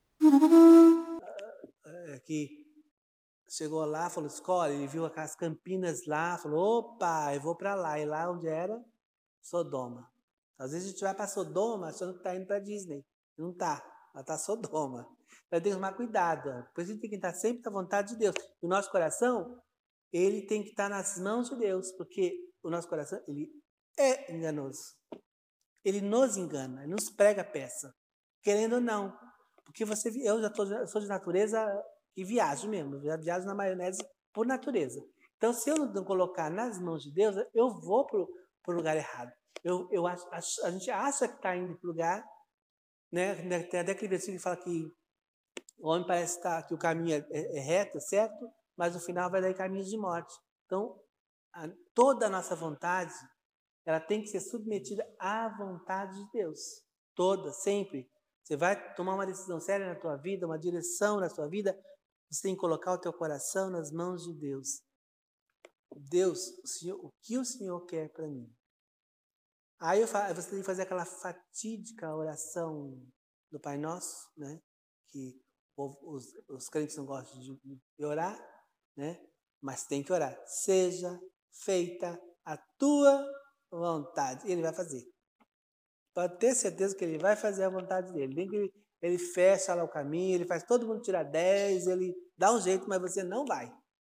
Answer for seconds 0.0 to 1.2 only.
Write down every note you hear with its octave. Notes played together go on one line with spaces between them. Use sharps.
D#4
C#4
D#4
E4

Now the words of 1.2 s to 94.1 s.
Ah, que chegou lá, falou: escolhe. Ele viu aquelas campinas lá, falou: opa, eu vou para lá. E lá onde era? Sodoma. Às vezes a gente vai para Sodoma achando que está indo para Disney. Não está. Ela está Sodoma. Então tem que tomar cuidado. Por isso a tem que estar sempre à vontade de Deus. E o nosso coração, ele tem que estar nas mãos de Deus, porque o nosso coração, ele é enganoso. Ele nos engana, ele nos prega peça. Querendo ou não. Porque você, eu já tô, sou de natureza e viajo mesmo. Viajo na maionese por natureza. Então, se eu não colocar nas mãos de Deus, eu vou para o lugar errado. Eu, eu acho, a gente acha que está indo para o lugar, né? Tem até aquele versículo que fala que o homem parece estar, que o caminho é, é, é reto, certo? Mas no final vai dar caminhos de morte. Então, a, toda a nossa vontade, ela tem que ser submetida à vontade de Deus. Toda, sempre. Você vai tomar uma decisão séria na tua vida, uma direção na sua vida, você tem que colocar o teu coração nas mãos de Deus. Deus, o, Senhor, o que o Senhor quer para mim? Aí você tem que fazer aquela fatídica oração do Pai Nosso, né? Que os, os crentes não gostam de orar, né? Mas tem que orar. Seja feita a tua vontade. Ele vai fazer. Pode ter certeza que ele vai fazer a vontade dele. Nem que ele, ele fecha lá o caminho, ele faz todo mundo tirar 10, ele dá um jeito, mas você não vai.